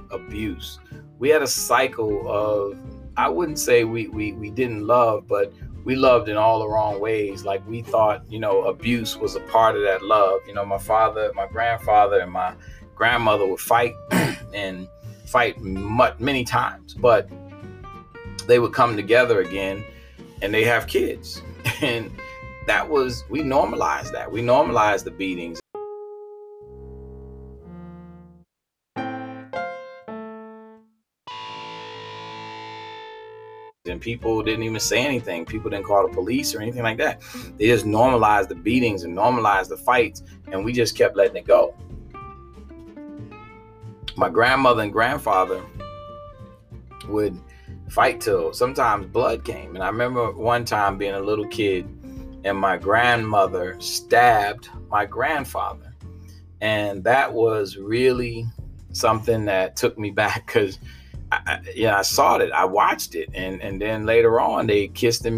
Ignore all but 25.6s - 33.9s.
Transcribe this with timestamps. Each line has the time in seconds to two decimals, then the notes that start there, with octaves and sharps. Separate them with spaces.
25.75 G#4
26.64 C2
27.60 D#2 F3
28.96 A2 C4 G5
29.53 C5 F5
30.08 A3
31.28 A4 B4